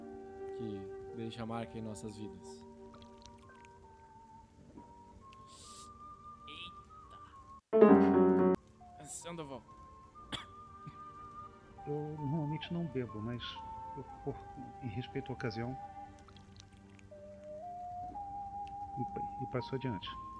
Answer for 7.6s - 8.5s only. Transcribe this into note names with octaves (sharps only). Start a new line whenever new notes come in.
A3
G#3
F#2 G3
F#3
F#3